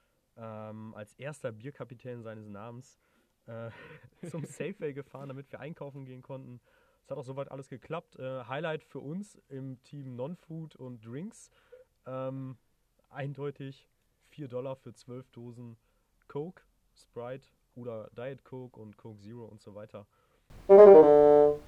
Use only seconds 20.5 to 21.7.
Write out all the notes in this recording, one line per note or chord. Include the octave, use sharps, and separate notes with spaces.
G3
G#3
G3
D#3
D3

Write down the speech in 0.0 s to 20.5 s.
ähm, als erster Bierkapitän seines Namens äh, zum Safeway gefahren, damit wir einkaufen gehen konnten. Es hat auch soweit alles geklappt. Äh, Highlight für uns im Team Non-Food und Drinks. Ähm, eindeutig 4 Dollar für 12 Dosen Coke, Sprite oder Diet Coke und Coke Zero und so weiter.